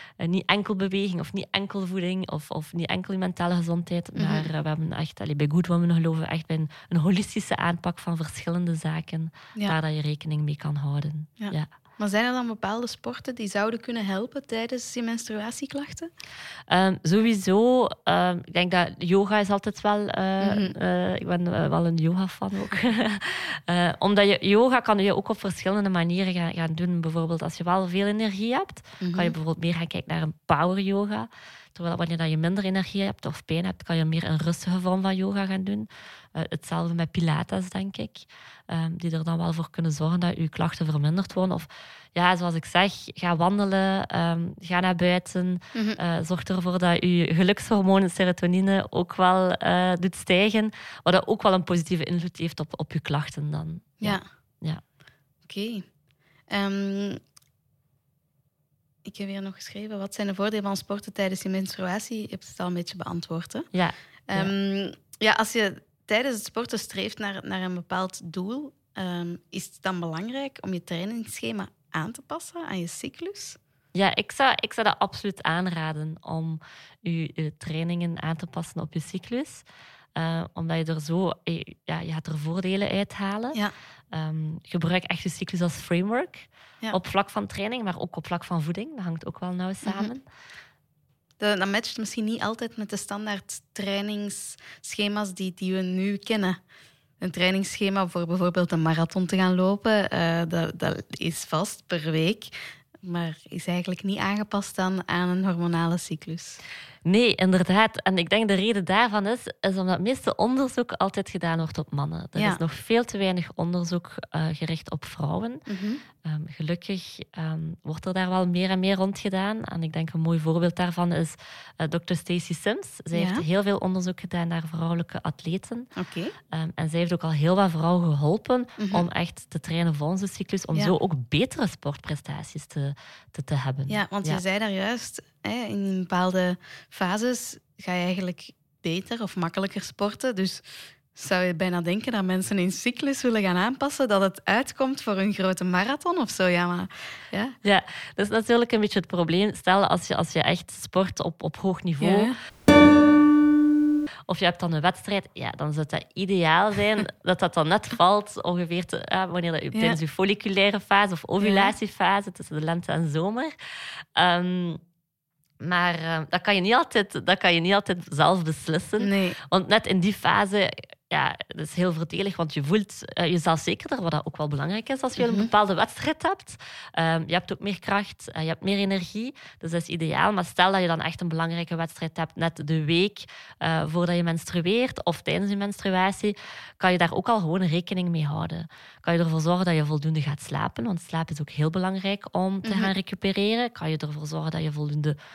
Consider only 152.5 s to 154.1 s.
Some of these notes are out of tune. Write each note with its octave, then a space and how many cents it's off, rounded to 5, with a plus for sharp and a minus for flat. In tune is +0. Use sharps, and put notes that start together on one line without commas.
D4 +25 D5 -25